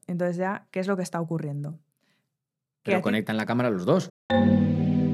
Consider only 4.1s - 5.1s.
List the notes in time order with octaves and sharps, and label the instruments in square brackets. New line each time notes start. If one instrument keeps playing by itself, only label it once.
[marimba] G2 A#3 C5 [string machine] D#3 G3 B3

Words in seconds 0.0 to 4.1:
Entonces ya, ¿qué es lo que está ocurriendo? Pero conectan la cámara los dos.